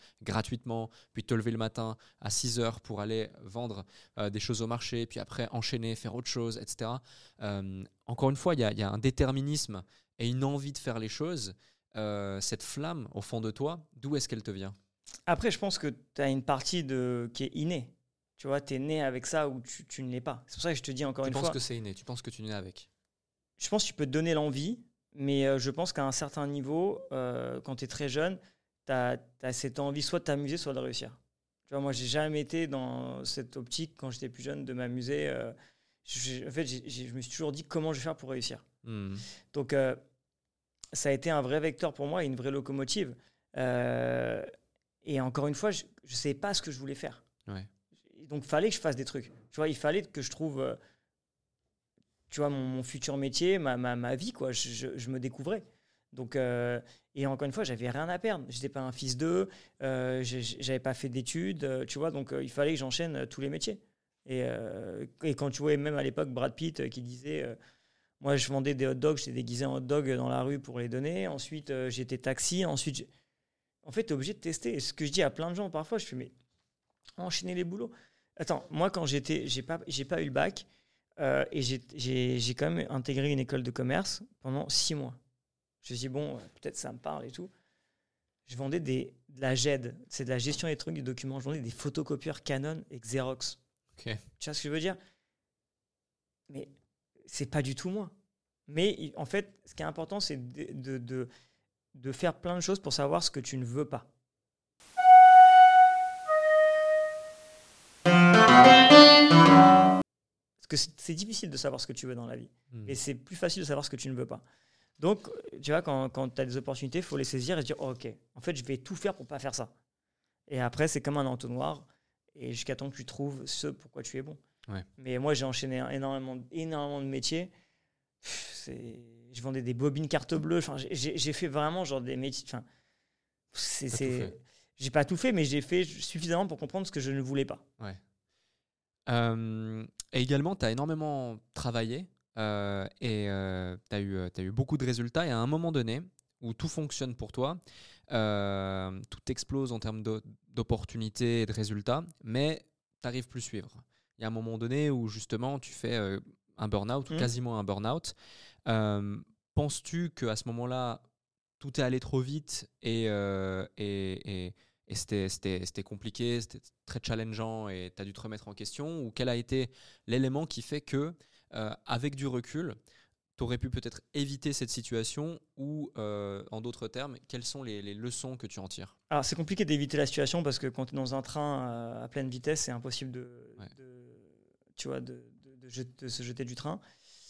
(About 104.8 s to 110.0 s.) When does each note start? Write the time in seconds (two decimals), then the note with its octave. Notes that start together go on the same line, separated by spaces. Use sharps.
104.99 F#5
106.28 D#5
108.06 F3
108.34 A3
108.48 B2
108.64 C4
108.90 D4
109.31 E3
109.46 F#2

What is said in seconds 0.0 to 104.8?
gratuitement, puis te lever le matin à 6 heures pour aller vendre euh, des choses au marché, puis après enchaîner, faire autre chose, etc. Euh, encore une fois, il y, a- un déterminisme et une envie de faire les choses. Euh, cette flamme au fond de toi, d'où est-ce qu'elle te vient? Après, je pense que tu as une partie de... qui est innée. Tu vois, tu es né avec ça ou tu, tu ne l'es pas. C'est pour ça que je te dis encore Tu une penses fois. que c'est inné, tu penses que tu nais avec. Je pense que tu peux te donner l'envie, mais euh, je pense qu'à un certain niveau, euh, quand tu es très jeune, tu as, cette envie soit de t'amuser, soit de réussir. Tu vois, moi, j'ai jamais été dans cette optique, quand j'étais plus jeune, de m'amuser. euh, en fait, je me suis toujours dit comment je vais faire pour réussir. Hmm. Donc, euh, ça a été un vrai vecteur pour moi et une vraie locomotive. Euh, et encore une fois, je ne savais pas ce que je voulais faire. Ouais. Et donc, fallait que je fasse des trucs. Tu vois, il fallait que je trouve, euh, tu vois, mon, futur métier, ma, ma, ma vie, quoi. Je, je- me découvrais. Donc, euh, et encore une fois, j'avais rien à perdre. J'étais pas un fils d'eux. Euh, j'avais pas fait d'études. euh, tu vois, donc il fallait que j'enchaîne tous les métiers. Et, et quand tu voyais même à l'époque Brad Pitt qui disait, moi je vendais des hot dogs, j'étais déguisé en hot dog dans la rue pour les donner. Ensuite, j'étais taxi. Ensuite, en fait, tu es obligé de tester. Ce que je dis à plein de gens parfois, je fais, mais enchaîner les boulots. Attends, moi quand j'étais, j'ai pas, j'ai pas eu le bac euh, et j'ai- quand même intégré une école de commerce pendant six mois. Je me suis dit, bon, euh, peut-être ça me parle et tout. Je vendais des, de la GED, c'est de la gestion électronique du document. Je vendais des photocopieurs Canon et Xerox. Ok. Tu vois ce que je veux dire? Mais c'est pas du tout moi. Mais en fait, ce qui est important, c'est de, de, de, de faire plein de choses pour savoir ce que tu ne veux pas.